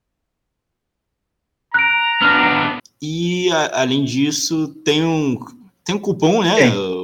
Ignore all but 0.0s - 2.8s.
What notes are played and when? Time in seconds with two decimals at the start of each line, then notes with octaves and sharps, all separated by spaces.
1.74 A#5 F#6 D7
2.22 B3 D4 F6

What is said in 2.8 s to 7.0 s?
E a, além disso, tem um, tem um cupom, né,